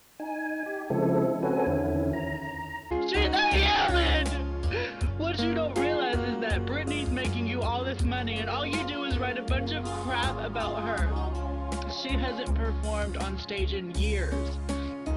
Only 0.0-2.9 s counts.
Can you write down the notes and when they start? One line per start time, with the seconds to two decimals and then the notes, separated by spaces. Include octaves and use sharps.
0.19 D#4 G#5
0.66 G4
0.90 C#3 F3 G#3 C4 E4 A4
1.43 C4 C#4 F#4 A4 B4 G#5
1.67 E2 D3 D#3 C#4 E4
2.13 A#5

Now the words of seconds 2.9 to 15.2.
She's a human! What you don't that Britney's making you all this money, and all you do is write a bunch of crap about her. She hasn't performed on stage in years.